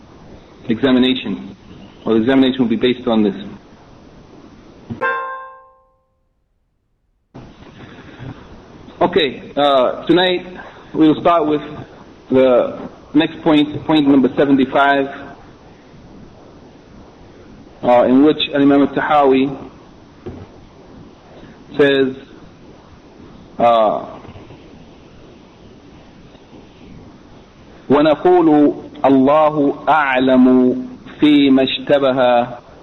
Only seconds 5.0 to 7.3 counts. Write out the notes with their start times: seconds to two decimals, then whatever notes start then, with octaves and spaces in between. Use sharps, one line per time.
5.01 A#4 C5 A5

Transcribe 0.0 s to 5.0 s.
examination, or the examination will be based on this.